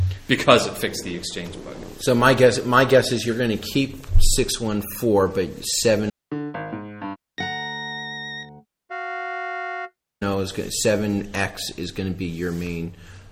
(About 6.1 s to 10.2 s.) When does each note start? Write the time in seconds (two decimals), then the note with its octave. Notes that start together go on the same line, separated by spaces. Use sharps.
6.32 D3
6.54 G#1
6.72 G#2
7.02 G2
7.38 D2 F#5 A#5 A#6
8.90 F#4 F5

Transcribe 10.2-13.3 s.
zero is seven X is going to be your main